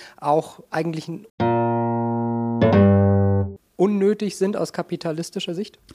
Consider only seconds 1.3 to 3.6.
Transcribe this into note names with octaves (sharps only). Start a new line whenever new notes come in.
A#2
A2
G2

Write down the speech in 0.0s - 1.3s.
auch eigentlich